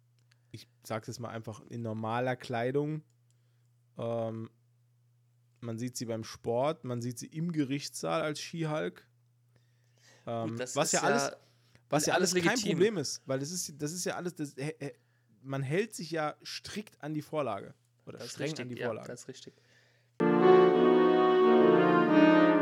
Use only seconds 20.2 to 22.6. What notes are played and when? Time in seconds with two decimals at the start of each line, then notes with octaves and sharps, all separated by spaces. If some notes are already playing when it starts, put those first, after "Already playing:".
Already playing: D3 F3 A#3 D4
20.43 F#4
20.76 F3 B3 D#4 F#4
21.43 D3 F3 A#3 D#4
21.75 F4
22.09 F3 G#3 D4 D#4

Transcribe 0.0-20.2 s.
ich sage es mal einfach, in normaler Kleidung. Ähm, man sieht sie beim Sport, man sieht sie im Gerichtssaal als Skihulk. Ähm, was ja alles, was ja alles alles kein. Problem ist, weil das ist, das ist ja alles, das, man hält sich ja strikt an die Vorlage. Oder das streng richtig, an die ja, Vorlage das ist richtig.